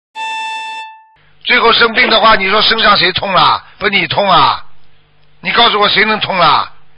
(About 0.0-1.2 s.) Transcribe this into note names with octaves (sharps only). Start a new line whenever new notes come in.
A5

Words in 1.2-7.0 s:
最后生病的话，你说身上谁痛啦？不你痛啊？你告诉我谁能痛啦？